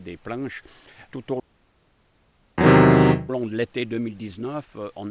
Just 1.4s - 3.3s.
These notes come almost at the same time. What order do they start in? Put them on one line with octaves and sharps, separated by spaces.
E2 F#3 D#3 C3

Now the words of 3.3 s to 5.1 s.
long de l'été 2019, euh, on